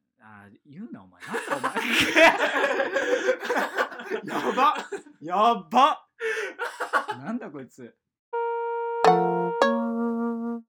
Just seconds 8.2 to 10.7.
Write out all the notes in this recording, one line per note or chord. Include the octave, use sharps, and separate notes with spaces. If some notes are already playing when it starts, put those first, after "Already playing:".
A#4
F3 A3 F#5
A#3 C#5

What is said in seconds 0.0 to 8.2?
あー言うなお前。なんだお前。やばやばなんだこいつ